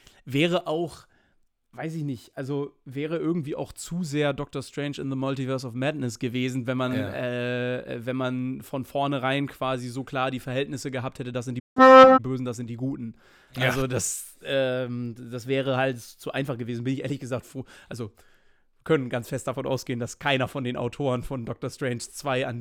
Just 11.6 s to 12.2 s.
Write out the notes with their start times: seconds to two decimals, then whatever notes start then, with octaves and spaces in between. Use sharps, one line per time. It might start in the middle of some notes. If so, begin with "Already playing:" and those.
11.79 C4